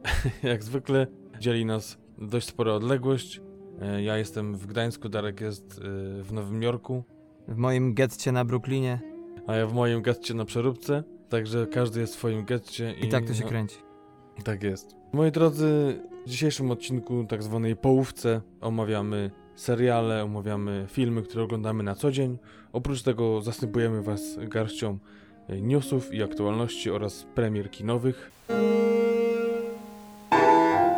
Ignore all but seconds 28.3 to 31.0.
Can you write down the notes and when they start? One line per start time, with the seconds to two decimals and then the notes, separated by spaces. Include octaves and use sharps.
28.50 G#3 A#3
30.32 E3 E4 G4 G#4 A5
30.72 F4 F5 G5